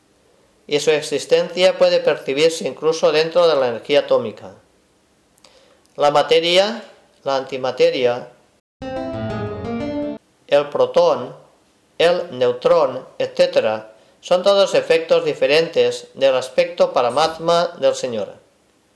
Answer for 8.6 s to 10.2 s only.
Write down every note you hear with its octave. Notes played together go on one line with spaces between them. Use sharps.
C4
E4
A2
G#3
F#2
A#3
D4
A3